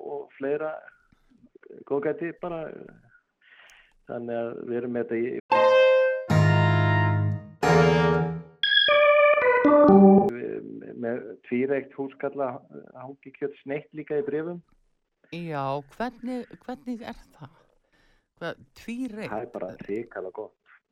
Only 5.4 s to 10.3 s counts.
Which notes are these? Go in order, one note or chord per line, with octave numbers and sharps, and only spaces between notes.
C5 D#5 A5
G#2 D#3 E4 F4 A#5
E2 D3 A#3 G#4 A#4
G#6
D5
B4
D4
G3